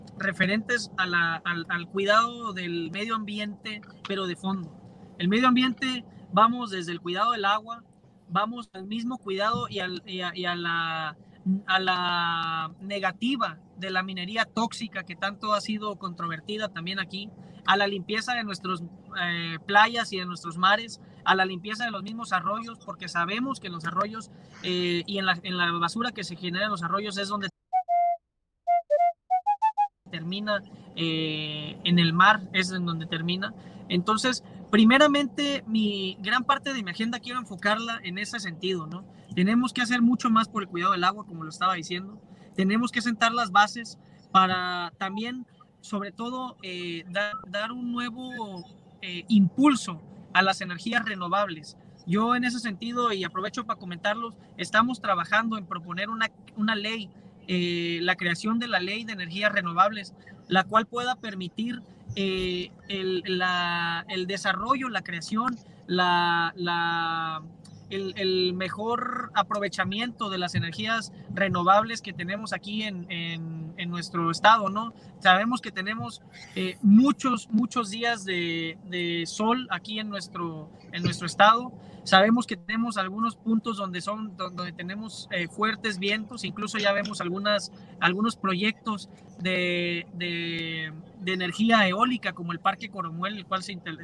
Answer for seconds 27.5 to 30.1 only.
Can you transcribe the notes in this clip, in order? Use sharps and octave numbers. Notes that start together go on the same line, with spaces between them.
F#5
F5
F5
D5
F5
F#5
G#5
A5
G#5